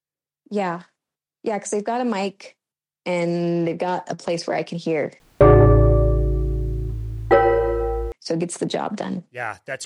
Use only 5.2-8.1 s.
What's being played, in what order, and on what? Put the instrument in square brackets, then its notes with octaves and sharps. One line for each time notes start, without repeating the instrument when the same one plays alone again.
[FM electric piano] A1 [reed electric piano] C#3 D#4 F#4 [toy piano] G#4 [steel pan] D5
[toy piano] F4 A#4 C#5 [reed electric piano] G5